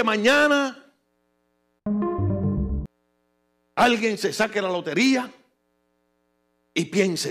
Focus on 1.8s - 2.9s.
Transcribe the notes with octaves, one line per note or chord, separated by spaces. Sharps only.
G#3
F4
G2
G3
D3
C#2
C#2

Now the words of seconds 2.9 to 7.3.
alguien se saque la lotería y piense